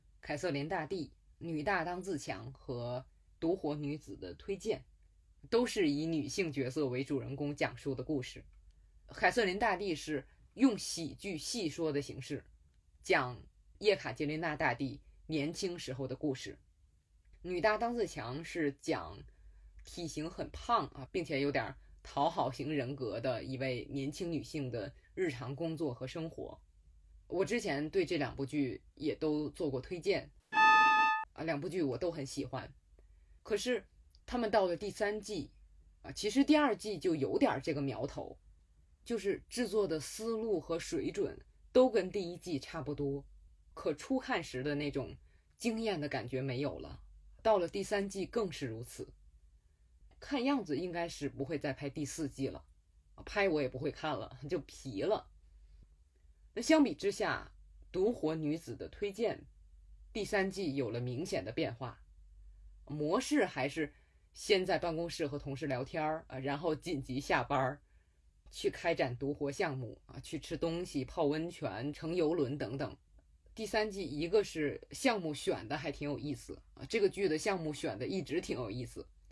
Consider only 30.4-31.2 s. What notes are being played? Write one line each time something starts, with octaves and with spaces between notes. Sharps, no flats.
A5 D#6